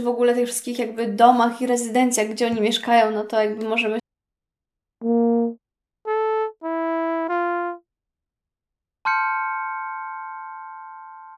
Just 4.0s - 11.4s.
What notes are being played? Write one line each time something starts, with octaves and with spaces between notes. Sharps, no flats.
A#3
A4
E4
F4
A5 C6 F6 G6 C#7